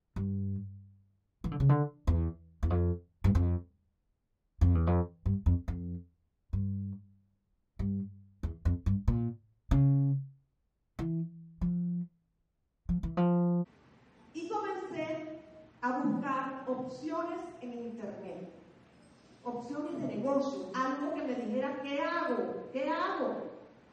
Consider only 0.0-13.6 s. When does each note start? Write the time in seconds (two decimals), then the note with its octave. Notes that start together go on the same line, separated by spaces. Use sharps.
0.16 G2
1.44 E3
1.51 D3
1.60 C#3
1.69 D3
2.07 E2
2.63 E2
2.70 F2
3.24 G2
3.35 F2
4.61 F2
4.75 E2
4.87 F2
5.26 G2
5.46 F2
5.68 F2
6.53 G2
7.79 G2
8.43 E2
8.65 F2
8.86 G2
9.08 A#2
9.71 C#3
10.99 E3
11.61 F3
12.89 F3
13.03 E3
13.17 F3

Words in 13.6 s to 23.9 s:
Y comencé a buscar opciones en Internet, opciones de negocio, algo que me dijera, ¿qué hago? ¿Qué hago?